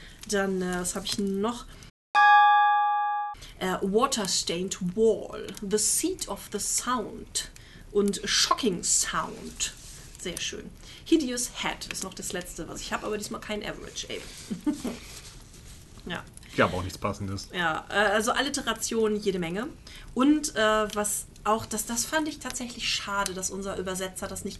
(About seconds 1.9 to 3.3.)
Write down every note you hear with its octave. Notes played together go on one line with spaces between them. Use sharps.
G#5 D6 G#6